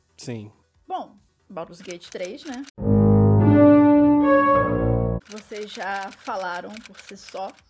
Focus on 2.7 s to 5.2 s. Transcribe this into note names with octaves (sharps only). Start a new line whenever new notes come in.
G#1
D4
C#5
A#1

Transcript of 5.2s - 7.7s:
Vocês já falaram por si só.